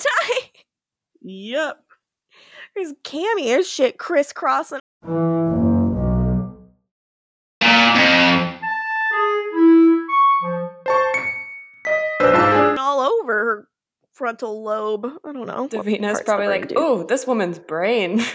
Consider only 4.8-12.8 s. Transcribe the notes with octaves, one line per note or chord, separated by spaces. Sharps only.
E3
F#1
B1
A#2
F2
A5
G#4
E4
C#6
F3
C5 A5 C#6
C#7
D#5 B6
B1 D4 B4 C5 E6
G#2 F4 C5 A5 E6
D4 G#4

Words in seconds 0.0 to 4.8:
time. yep. There's Cami, there's shit crisscrossing